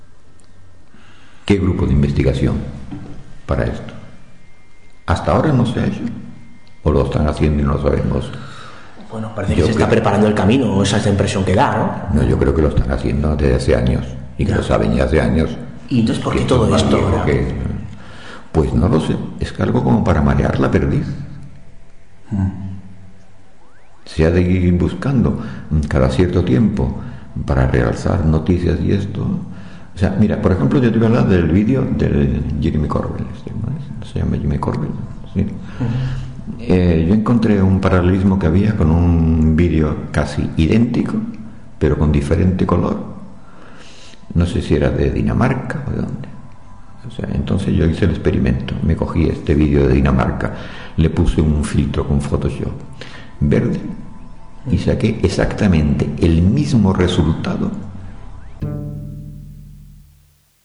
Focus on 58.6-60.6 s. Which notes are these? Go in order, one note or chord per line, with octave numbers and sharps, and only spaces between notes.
D#1 G#2 D3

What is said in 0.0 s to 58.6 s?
¿Qué grupo de investigación para esto? Hasta ahora no se ha hecho. O lo están haciendo y no lo sabemos. Bueno, parece que Yo se está preparando el camino, esa es la impresión que da, ¿no? No, yo creo que lo están haciendo desde hace años. Y que lo saben ya hace años. ¿Y entonces por qué todo esto ahora? que- Pues no lo sé. Es que algo como para marear la perdiz. Se ha de ir buscando mm, cada cierto tiempo para realzar noticias y esto. O sea, mira, por ejemplo, yo te voy a hablar del vídeo de Jeremy Corbyn. este. Se llama Jimmy Corbyn. ¿sí? Eh, yo encontré un paralelismo que había con un vídeo casi idéntico, pero con diferente color. No sé si era de Dinamarca o de dónde. O sea, entonces yo hice el experimento. Me cogí este vídeo de Dinamarca, le puse un filtro con Photoshop verde y saqué exactamente el mismo resultado